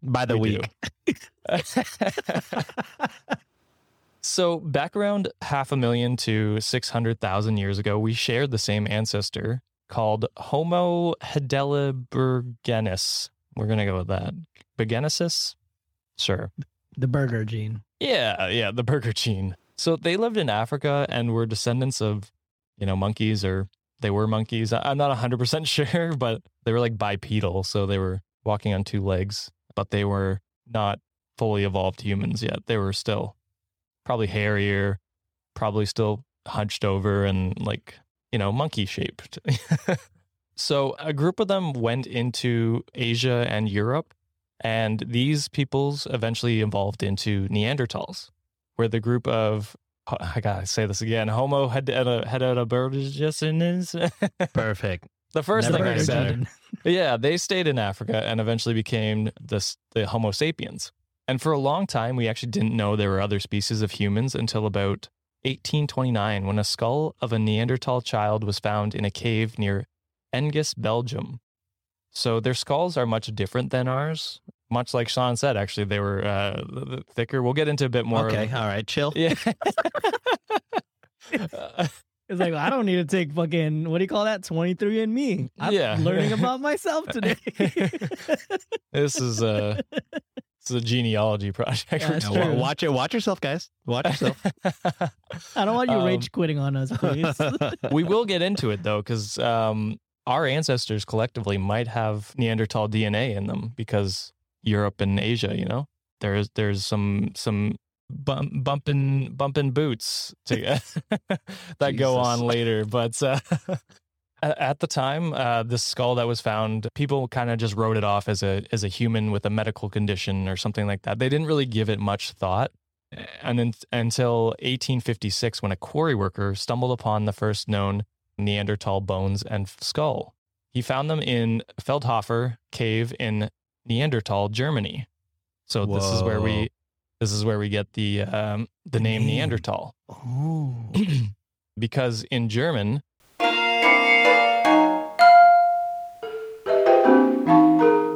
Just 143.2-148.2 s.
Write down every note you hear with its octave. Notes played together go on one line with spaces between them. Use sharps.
A#3 F4 A#4 F5
C4 D4 E4 C7 C#7
G#4 B4 D5
F#3 D#4 G#5
F5 B5 F6
A4
G4 B4 D#5 E5
F4 G#4 B4 C5 E5 G5
A#3 C4 D4 F#4 G4 C5
E3 D#4 F5 A5 C#6
G#4 A#4 A#5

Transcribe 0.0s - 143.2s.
by the We week. So back around half a million to six hundred thousand years ago, we shared the same ancestor called Homo heidelbergensis. We're gonna go with that. Bergenesis? Sure. The burger gene. Yeah, yeah, the burger gene. So they lived in Africa and were descendants of, you know, monkeys or they were monkeys. I'm not 100% sure, but they were like bipedal. So they were walking on two legs, but they were not fully evolved humans yet. They were still probably hairier, probably still hunched over and like, you know, monkey shaped. so a group of them went into Asia and Europe and these peoples eventually evolved into Neanderthals, where the group of, I gotta say this again, Homo heidelbergensis. Perfect. the first Never thing I said. Yeah, they stayed in Africa and eventually became this, the Homo sapiens. And for a long time, we actually didn't know there were other species of humans until about 1829 when a skull of a Neanderthal child was found in a cave near Engis, Belgium. So their skulls are much different than ours. Much like Sean said, actually, they were uh, thicker. We'll get into a bit more. Okay, all right, chill. Yeah. It's like I don't need to take fucking what do you call that? Twenty three and me. I'm Yeah. learning about myself today. this is a this is a genealogy project. Yeah, That's Now, watch it. Watch yourself, guys. Watch yourself. I don't want you Um, rage quitting on us, please. we will get into it though, because um, our ancestors collectively might have Neanderthal DNA in them because Europe and Asia, you know, there's there's some some bump, bumping bumping boots to, that go on later, but. Uh, a- At the time, uh, this skull that was found, people kind of just wrote it off as a as a human with a medical condition or something like that. They didn't really give it much thought, and then until 1856, when a quarry worker stumbled upon the first known Neanderthal bones and skull. He found them in Feldhofer cave in Neanderthal, Germany. So this is where we this is where we get the um, the name name. Neanderthal oh. because in German